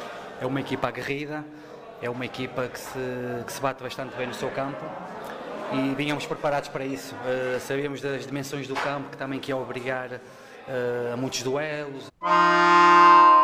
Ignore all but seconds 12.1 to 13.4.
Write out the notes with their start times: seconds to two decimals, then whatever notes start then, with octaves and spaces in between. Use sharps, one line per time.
12.24 F3 D#4 C6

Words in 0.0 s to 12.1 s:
é uma equipa aguerrida, é uma equipa que se, que se bate bastante bem no seu campo e vínhamos preparados para isso. Uh, sabíamos das dimensões do campo, que também que ia obrigar uh, a muitos duelos,